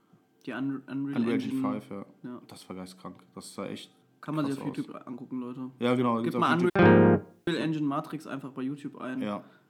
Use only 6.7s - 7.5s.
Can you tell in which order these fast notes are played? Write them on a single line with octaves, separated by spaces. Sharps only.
G3 F3 G#2 A#3